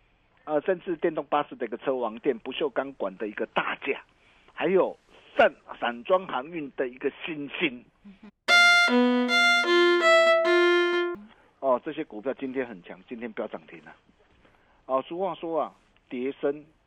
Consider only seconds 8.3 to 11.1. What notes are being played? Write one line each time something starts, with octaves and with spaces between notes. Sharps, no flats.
F5
B3
F5
F4
E5
F4